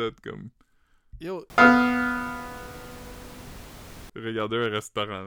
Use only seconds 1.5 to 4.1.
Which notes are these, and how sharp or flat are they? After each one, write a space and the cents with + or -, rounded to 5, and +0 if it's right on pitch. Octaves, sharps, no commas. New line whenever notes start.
B3 +0 F5 +5 D#6 +25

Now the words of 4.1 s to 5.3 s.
regarder un restaurant.